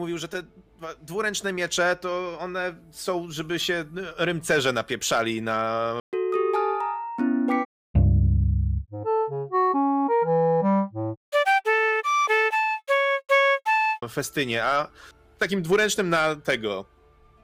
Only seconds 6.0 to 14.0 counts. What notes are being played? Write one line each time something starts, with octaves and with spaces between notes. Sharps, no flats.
F#4 A4
G4 A4 D#6
G#5 A5 D#6 F6
A#5
B3 C#4 E4
B4 G5 D6 B6 C#7
C#2 G2
G#2
A4
C#3
F#4
C#4
A#4
E3
G3
A2
D5
G5
A4
D6
A4
A5
C#5
C#5
A5